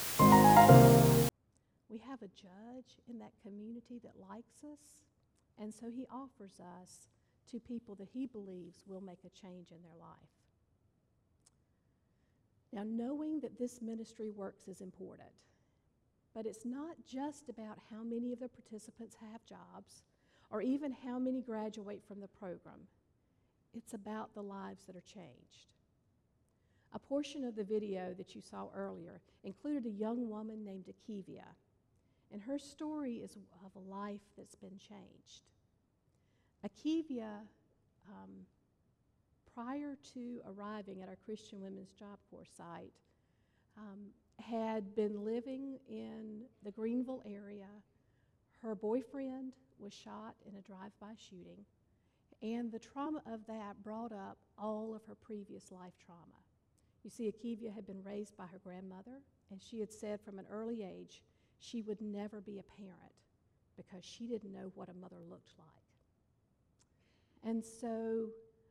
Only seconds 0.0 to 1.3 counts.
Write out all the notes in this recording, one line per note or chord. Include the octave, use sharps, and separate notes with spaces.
G#1 G#2 D#3 C4 C6
A#5
G#5
F5 A#5
C2 C3 D#3 A#3 C5 F5